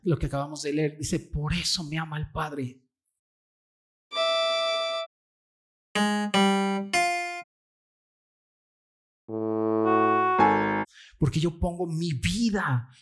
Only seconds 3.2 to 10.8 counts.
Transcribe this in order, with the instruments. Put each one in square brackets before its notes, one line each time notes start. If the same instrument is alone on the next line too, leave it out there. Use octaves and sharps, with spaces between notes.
[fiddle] E5 D6
[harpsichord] G#3
G3
F4
[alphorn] A2
[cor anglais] F#4
[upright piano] G#1 A4 G#5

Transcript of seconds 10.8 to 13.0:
porque yo pongo mi vida